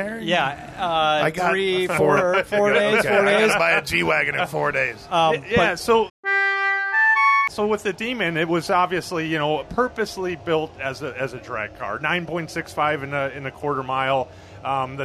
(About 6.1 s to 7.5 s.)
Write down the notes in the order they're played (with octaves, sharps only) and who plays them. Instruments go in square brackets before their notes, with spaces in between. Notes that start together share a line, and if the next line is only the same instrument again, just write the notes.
[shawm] G4
A5
C#6